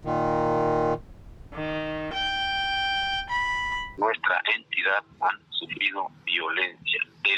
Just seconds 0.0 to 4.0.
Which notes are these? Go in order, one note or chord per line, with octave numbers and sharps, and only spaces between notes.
A#2 D#3
D#3
G5
B5